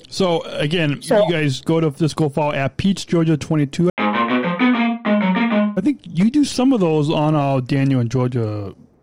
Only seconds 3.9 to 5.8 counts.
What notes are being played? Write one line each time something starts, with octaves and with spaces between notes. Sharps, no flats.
G#2
A#2
B2
F3
B3
A#3
G#3
F#3
A#3
G#3